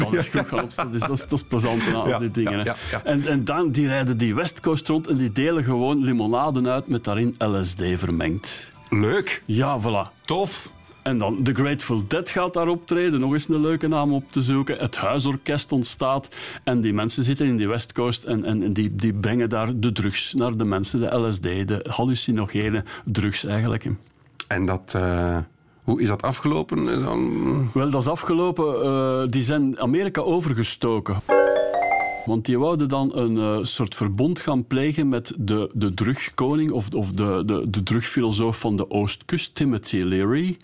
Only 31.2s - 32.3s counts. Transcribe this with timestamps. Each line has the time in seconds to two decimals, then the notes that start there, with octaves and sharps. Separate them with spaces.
31.29 D4 G4 B4 D5
31.38 C#5
31.47 D5
31.56 D#5
31.74 F5
31.82 F#5
31.91 G5
32.00 F#5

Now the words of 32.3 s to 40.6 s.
Want die wouden dan een eh, soort verbond gaan plegen met de, de drugkoning of, of de, de, de drugfilosoof van de Oostkust, Timothy Leary.